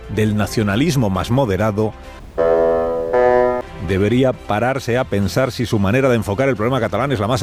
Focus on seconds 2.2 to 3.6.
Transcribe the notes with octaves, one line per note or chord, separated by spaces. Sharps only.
E2
B2